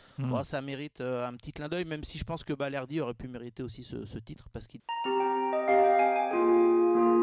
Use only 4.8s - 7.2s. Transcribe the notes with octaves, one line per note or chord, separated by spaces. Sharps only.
A#5
C4 G4 A#5
G5
D#5
C4 G4 F5
G5
G#5
G#5
A#3 F4 G#4 G#5
A#3 F4 G#4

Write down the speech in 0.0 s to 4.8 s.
Hmm. bon, ça mérite euh, un petit clin d'œil. Même si je pense que Balerdi aurait pu mériter aussi ce, ce titre parce qu'il